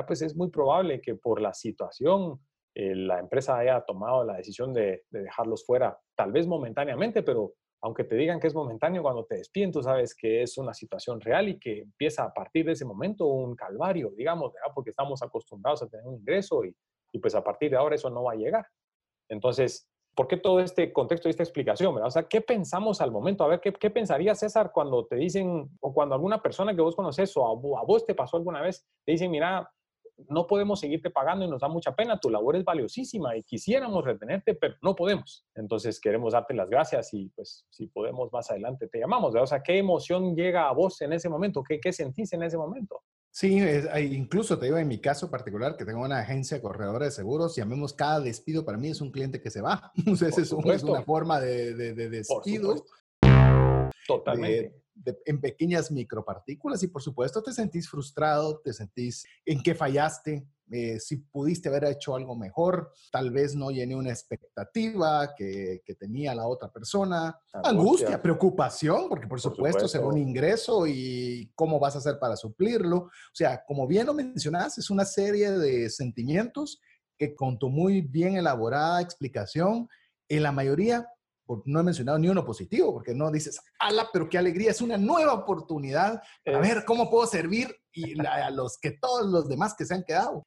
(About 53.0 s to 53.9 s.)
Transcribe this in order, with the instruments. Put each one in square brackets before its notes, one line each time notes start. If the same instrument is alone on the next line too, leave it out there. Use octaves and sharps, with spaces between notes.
[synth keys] C2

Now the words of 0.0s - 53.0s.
Pues es muy probable que por la situación eh, la empresa haya tomado la decisión de, dejarlos fuera, tal vez momentáneamente, pero aunque te digan que es momentáneo, cuando te despiden, tú sabes que es una situación real y que empieza a partir de ese momento un calvario, digamos, porque estamos acostumbrados a tener un ingreso y pues a partir de ahora eso no va a llegar. Entonces, ¿Por qué todo este contexto y esta explicación? ¿verdad? O sea, ¿qué pensamos al momento? A ver, ¿qué, ¿qué, pensaría César cuando te dicen, o cuando alguna persona que vos conoces o a, vos te pasó alguna vez, te dicen, mira, no podemos seguirte pagando y nos da mucha pena, tu labor es valiosísima y quisiéramos retenerte, pero no podemos. Entonces queremos darte las gracias y pues si podemos más adelante te llamamos. ¿verdad? O sea, ¿qué emoción llega a vos en ese momento? ¿Qué, qué sentís en ese momento? Sí, incluso te digo en mi caso particular que tengo una agencia corredora de seguros, llamemos cada despido para mí es un cliente que se va. Entonces es, una forma de, despido.